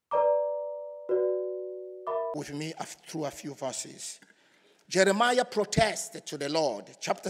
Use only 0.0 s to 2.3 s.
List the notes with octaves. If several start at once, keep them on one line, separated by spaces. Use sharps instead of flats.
B4 D5 A#5 D6
F#4 B4 D5
A#4 E5 B5 D6